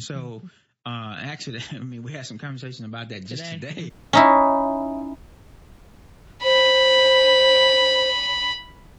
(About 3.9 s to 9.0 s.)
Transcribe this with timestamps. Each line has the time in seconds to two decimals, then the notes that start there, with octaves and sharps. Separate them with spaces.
4.13 C#4 D#4 E4
6.44 C5 B5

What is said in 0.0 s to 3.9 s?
So. Mm-hmm uh, actually, I mean, we had some conversation about that just today.